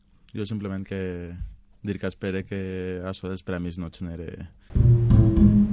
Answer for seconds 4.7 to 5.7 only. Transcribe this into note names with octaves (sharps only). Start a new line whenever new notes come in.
A#2
A2
G#3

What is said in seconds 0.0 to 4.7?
Jo simplement que dir que espere que això dels premis no genere